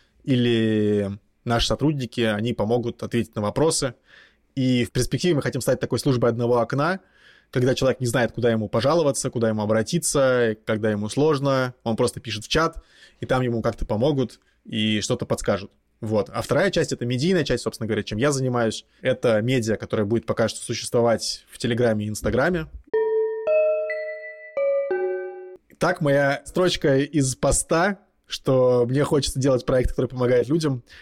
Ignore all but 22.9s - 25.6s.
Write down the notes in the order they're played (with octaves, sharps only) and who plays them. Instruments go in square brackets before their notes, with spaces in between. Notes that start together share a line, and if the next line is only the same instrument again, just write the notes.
[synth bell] A4
D#5
B6
C#5
F#4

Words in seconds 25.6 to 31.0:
Так моя строчка из поста, что мне хочется делать проект, который помогает людям,